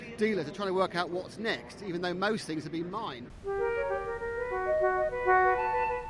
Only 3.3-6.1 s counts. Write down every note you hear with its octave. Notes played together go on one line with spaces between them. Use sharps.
G4
A#4
C#5
G4
A#4
A#4
B4
F#4
D#5
F#4
D#5
B4
F#4
B4
A5
B4
B4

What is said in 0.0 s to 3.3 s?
dealers are trying to work out what's next, even though most things have been mined.